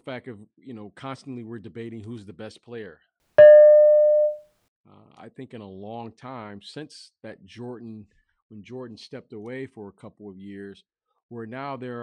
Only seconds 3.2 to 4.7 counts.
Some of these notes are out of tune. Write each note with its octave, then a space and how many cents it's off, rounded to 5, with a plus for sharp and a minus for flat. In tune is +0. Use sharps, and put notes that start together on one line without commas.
D5 +40